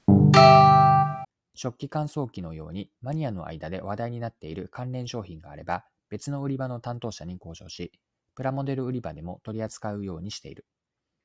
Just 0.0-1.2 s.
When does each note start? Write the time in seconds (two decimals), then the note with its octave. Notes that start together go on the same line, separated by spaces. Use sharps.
0.08 G2 B2 D3
0.34 G4 E5